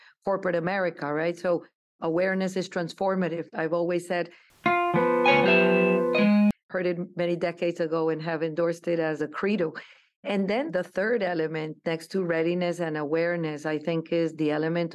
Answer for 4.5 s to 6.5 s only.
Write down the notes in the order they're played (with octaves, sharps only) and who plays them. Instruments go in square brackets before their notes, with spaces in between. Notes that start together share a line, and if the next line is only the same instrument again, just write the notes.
[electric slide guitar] F4
F3 B3
[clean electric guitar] D2 C#5 G#5
F#3 G4 E5
G#3 D#5